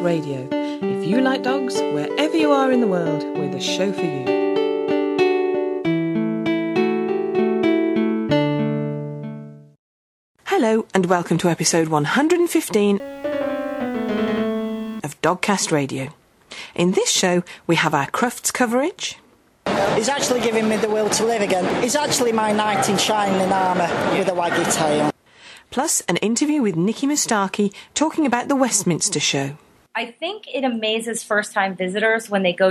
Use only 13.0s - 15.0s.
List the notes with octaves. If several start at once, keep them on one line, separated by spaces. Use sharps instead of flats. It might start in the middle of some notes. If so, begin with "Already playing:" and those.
Already playing: C#4
D4
C#4
C4
C#4
B3
A3
G#3
A3
G#3
A3